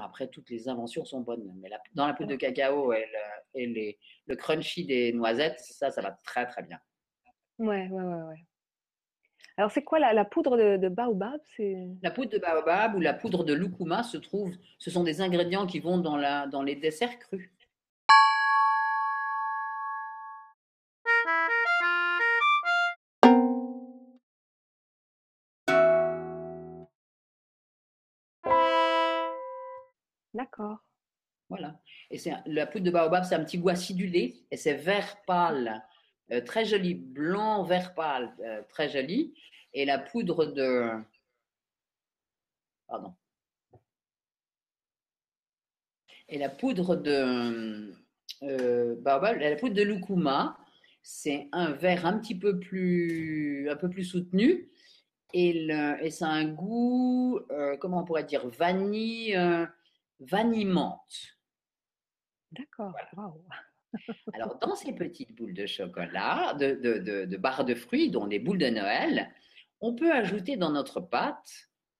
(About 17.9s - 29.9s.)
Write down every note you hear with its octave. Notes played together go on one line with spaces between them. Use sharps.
A5 C#6 G#6
A#4
E4
A#4
F5
F4
A#4
D6
F5
B3 C4 A#4
E2 C#4 F#4 E5
E4 C5 B5